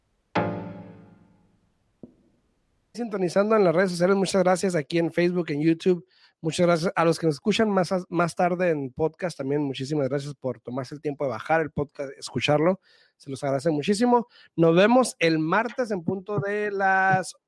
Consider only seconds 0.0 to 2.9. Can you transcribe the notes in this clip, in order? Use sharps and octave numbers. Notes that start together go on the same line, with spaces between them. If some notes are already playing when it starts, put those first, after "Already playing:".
A1 G2 F3 D4 A4 G#5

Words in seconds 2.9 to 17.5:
sintonizando en las redes sociales, muchas gracias aquí en Facebook, en YouTube. Muchas gracias a los que nos escuchan más, más tarde en podcast. También muchísimas gracias por tomarse el tiempo de bajar el podcast, escucharlo. Se los agradece muchísimo. Nos vemos el martes en punto de las